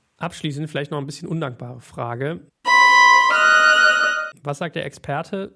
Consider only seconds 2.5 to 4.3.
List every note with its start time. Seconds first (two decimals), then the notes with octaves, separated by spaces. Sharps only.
2.66 B5 C6
3.33 D#5 F6 F#6